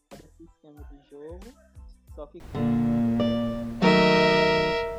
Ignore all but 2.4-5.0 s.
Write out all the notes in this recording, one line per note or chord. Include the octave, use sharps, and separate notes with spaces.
A#2 D3
D5
D#3 F#3 A3 A#4 D#5 E5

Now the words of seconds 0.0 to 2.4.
esse esquema de jogo, só que